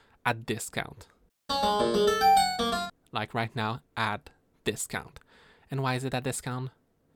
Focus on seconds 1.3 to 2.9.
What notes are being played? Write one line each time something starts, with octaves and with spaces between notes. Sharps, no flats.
C#4
G#3
A#2
G#3
A4
G5
F#5
A#3
F4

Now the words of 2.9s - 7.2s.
Like right now at discount. And why is it at discount?